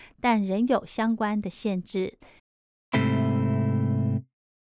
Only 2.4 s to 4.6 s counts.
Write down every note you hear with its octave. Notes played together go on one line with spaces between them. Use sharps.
G#2 C3 A3 C4 E4